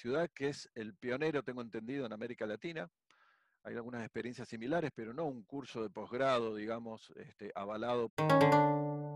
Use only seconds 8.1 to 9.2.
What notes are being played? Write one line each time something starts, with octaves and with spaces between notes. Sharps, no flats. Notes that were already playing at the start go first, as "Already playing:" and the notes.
D#3
C#4
D3
D4